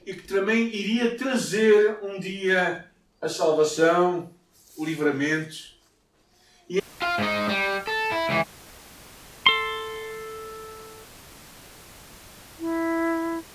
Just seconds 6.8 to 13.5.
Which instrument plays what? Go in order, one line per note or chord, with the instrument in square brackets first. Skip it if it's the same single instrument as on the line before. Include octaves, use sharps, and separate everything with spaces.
[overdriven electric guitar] F4 F5
G#2 D#4
G3
A4
E4
C#2 E3
[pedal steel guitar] A4 C6
[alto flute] E4